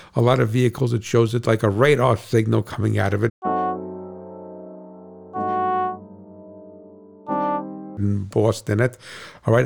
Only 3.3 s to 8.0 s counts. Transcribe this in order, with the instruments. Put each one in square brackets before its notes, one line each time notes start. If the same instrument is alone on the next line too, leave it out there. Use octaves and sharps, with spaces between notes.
[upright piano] F#2 F#3 C4 D#4 A4 [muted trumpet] F#4
[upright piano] G2 F#3 A3 D#4 [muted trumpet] F#4
[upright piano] D#3 G3 C4 [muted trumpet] D4